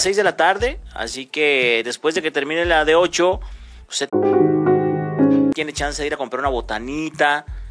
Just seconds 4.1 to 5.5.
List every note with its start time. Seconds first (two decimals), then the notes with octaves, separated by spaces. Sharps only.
4.12 G#2 F#4
4.22 G4
4.33 F#4
4.39 D#3
4.66 G#2 F#4
4.92 D#3
5.18 G#2 C#4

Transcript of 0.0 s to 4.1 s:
6 de la tarde. Así que después de que termine la de 8, usted